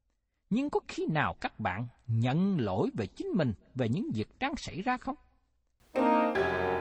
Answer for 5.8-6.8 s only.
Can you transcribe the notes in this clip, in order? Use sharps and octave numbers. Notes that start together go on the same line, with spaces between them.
A#3 C4 D4 D#4
F1 F#2 G4 G#6